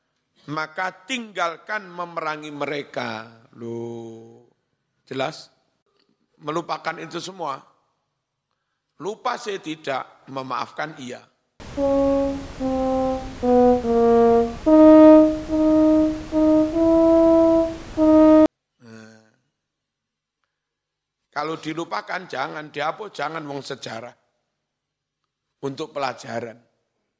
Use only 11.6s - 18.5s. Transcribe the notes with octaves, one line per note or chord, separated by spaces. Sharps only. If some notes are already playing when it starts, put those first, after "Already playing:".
C#4
C4
B3
A#3
D#4
D#4
D#4
E4
D#4